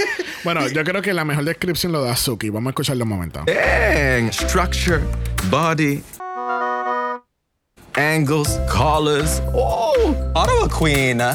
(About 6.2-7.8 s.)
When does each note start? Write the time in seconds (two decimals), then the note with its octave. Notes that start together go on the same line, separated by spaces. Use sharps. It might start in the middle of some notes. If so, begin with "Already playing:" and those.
Already playing: F#4
6.36 B3
6.49 F5
6.60 F#4 D#5
6.85 B3 D#5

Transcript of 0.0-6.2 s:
Bueno, yo creo que la mejor descripción lo da Suki. Vamos a escucharlo un momento. Dang. Structure, body,